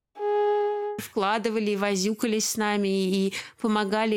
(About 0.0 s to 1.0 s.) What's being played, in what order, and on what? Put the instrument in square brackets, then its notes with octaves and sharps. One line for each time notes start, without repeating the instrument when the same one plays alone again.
[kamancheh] G#4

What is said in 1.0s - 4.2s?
вкладывали, возюкались с нами и помогали,